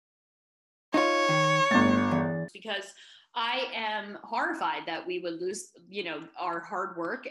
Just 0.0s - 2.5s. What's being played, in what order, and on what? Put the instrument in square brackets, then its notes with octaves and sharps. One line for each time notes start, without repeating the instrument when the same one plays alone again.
[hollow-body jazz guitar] D#4 F4 [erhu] C#5
[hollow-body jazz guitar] D#3
[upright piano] G1 A6 [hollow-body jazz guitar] A2
[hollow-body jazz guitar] E2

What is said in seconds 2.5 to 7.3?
because I am horrified that we would lose, you know, our hard work